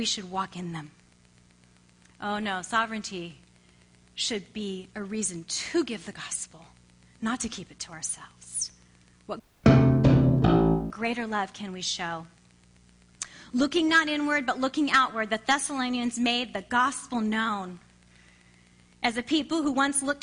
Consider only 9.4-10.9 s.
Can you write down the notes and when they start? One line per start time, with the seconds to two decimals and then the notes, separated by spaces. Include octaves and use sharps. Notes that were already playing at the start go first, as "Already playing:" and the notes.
9.66 E1 D2 C3 A3
10.04 E1 D2 C3
10.42 A1 A2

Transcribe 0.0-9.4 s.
should walk in them. Oh no, sovereignty should be a reason to give the gospel, not to keep it to ourselves. What